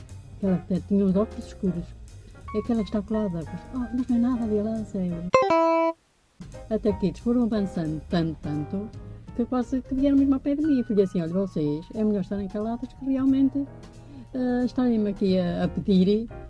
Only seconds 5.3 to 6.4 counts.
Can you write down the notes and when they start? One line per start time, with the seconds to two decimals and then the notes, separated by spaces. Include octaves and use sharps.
5.34 C5
5.42 G4
5.50 E4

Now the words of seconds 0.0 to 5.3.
Aquela que tinha os óculos escuros. É aquela que está colada de óculos. Oh, mas não é nada, violência.